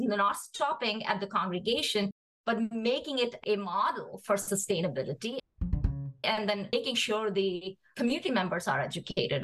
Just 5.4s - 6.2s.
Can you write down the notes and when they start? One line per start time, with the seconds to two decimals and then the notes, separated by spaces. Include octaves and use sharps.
5.61 F3
5.73 D3
5.84 C#3